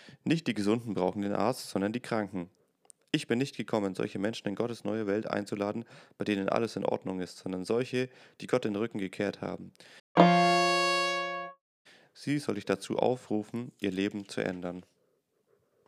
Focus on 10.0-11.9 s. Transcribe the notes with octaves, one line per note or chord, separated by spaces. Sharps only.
F3 F4 C#5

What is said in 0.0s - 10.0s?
Nicht die Gesunden brauchen den Arzt, sondern die Kranken. Ich bin nicht gekommen, solche Menschen in Gottes neue Welt einzuladen, bei denen alles in Ordnung ist, sondern solche, die Gott den Rücken gekehrt haben.